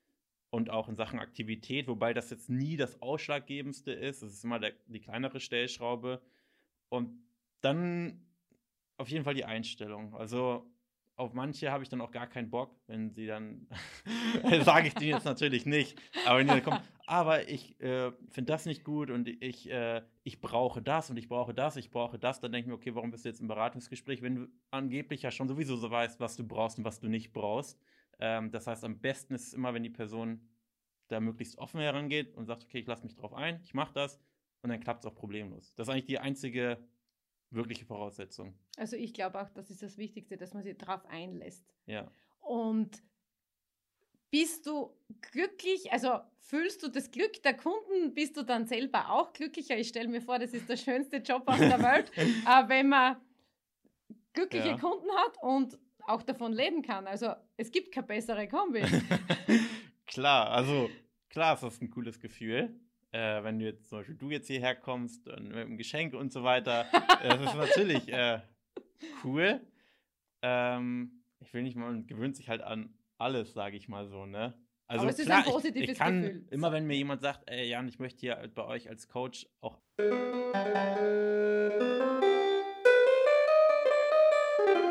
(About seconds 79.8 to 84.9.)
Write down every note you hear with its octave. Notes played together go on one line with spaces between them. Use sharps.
G#3
B3
B3
G3
G#3
G3
G#3
G#3
B3
C4
G4
B4
C5
D5
D#5
D5
C5
D5
D#5
D5
G#4
G4
F4